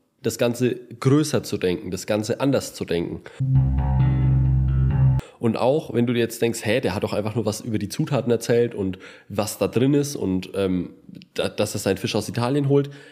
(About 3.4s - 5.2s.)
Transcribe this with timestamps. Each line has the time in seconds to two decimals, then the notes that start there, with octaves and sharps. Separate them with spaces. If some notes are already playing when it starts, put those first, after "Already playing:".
Already playing: C3
3.55 C2
3.78 C2
3.99 C3 D#3
4.22 C2
4.45 C2
4.68 C3
4.90 C2